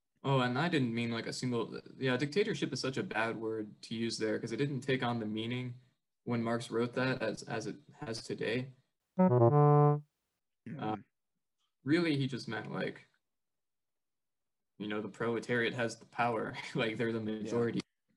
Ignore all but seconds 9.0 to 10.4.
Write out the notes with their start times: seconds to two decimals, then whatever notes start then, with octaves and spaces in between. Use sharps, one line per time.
9.19 F#3
9.29 B2
9.39 A#2
9.49 D3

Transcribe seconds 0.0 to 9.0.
oh and i didn't mean like a single yeah dictatorship is such a bad word to use there because it didn't take on the meaning when marx wrote that as as it has today